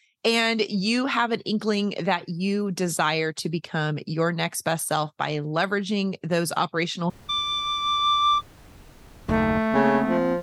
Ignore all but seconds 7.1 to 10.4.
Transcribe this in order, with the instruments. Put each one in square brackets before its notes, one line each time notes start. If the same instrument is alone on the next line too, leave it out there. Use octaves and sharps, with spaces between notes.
[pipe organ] D6
[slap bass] F#1 D#2 D#3 [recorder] A3
[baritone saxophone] C#3 [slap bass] A#3 C4
[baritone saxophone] F3